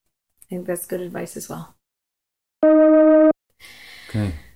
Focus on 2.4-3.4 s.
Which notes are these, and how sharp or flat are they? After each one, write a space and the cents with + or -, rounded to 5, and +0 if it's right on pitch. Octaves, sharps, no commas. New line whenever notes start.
D#4 +0 D#5 +0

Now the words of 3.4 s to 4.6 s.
Okay,